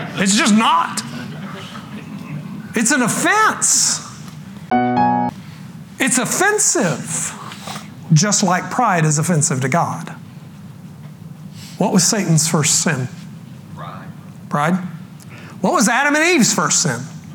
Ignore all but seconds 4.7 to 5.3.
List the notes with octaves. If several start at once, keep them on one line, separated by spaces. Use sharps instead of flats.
B2 F#5
F#3 G#5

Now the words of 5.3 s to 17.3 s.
It's offensive, just like pride is offensive to God. What was Satan's first sin? Pride. Pride. What was Adam and Eve's first sin?